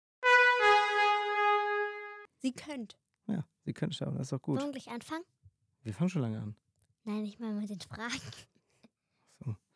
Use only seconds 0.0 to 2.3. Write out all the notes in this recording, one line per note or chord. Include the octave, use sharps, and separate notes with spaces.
B4
G#4
G#4
G#4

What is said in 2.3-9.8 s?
Sie könnte. Ja, sie können es schaffen, das ist doch gut. Wollen wir gleich anfangen? Wir fangen schon lange an. Nein, ich meine mit den Fragen. So.